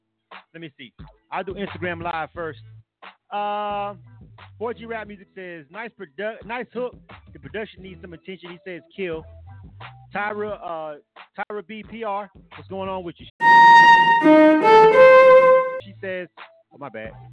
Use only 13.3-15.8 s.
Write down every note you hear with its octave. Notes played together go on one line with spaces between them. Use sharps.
A#5
D#4
A4
C5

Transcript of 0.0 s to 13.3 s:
let me see. I'll do Instagram Live first. Uh, 4G Rap Music says nice produ- nice hook. The production needs some attention. He says kill. Tyra uh Tyra BPR, What's going on with you?